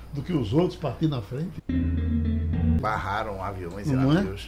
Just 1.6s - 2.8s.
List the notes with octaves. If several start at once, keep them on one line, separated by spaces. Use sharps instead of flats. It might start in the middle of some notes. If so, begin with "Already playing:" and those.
E2 D3 C4
A#3
A3
E2 D3 A#3